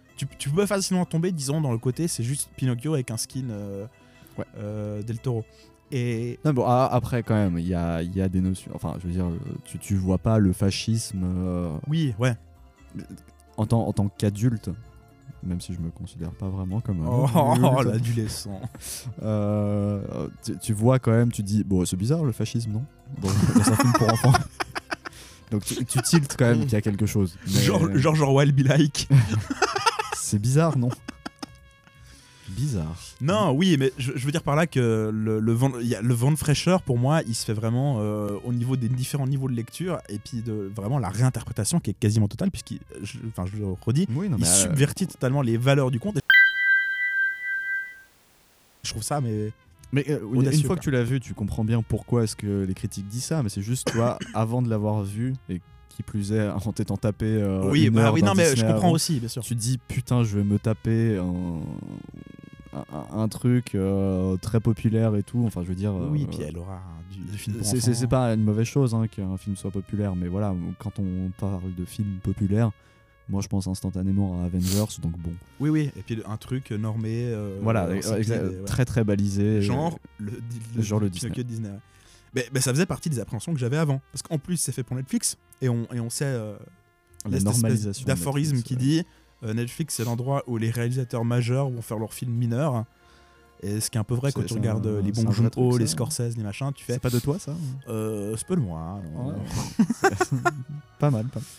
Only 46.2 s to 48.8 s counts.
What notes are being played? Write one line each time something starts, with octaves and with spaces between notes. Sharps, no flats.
G6 B6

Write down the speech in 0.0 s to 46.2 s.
Tu, tu peux facilement tomber, disons, dans le côté, c'est juste Pinocchio avec un skin euh, Ouais. euh, Del Toro. Et Non, bon, a- après, quand même, il y a, y a des notions. Enfin, je veux dire, tu, tu vois pas le fascisme euh, oui, ouais. en tant, en tant qu'adulte. Même si je me considère pas vraiment comme un Oh, adulte. l'adolescent. Tu, tu vois quand même, tu dis, bon, c'est bizarre le fascisme, non? Dans, dans un film pour enfants. Donc tu, tu tiltes quand même qu'il y a quelque chose. Mais Genre, genre, genre Wild Be Like. C'est bizarre, non? Bizarre. Non, oui, mais je, je veux dire par là que le, le, vent, y a le vent de fraîcheur, pour moi, il se fait vraiment euh, au niveau des différents niveaux de lecture et puis de vraiment la réinterprétation qui est quasiment totale, puisqu'il, je- enfin, je le redis, Oui, non, il euh, subvertit totalement les valeurs du conte et